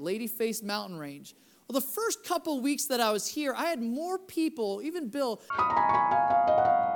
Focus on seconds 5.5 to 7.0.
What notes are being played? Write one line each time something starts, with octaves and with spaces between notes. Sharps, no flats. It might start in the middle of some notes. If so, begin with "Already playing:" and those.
Already playing: C#6 F6
B5 D#6
A#5
G#5 B5
C#6
G#5 B5
F5 G#5
F5
D#5
F#5
F5